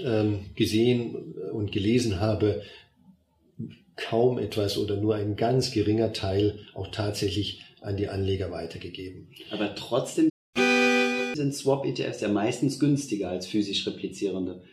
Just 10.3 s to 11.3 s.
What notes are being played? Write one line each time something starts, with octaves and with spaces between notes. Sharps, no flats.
B3 G4 B4